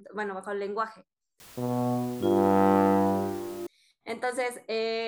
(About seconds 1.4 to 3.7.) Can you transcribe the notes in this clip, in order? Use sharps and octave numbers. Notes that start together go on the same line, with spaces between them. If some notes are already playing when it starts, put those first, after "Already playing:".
B2
G2 F4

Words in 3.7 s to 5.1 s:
Entonces,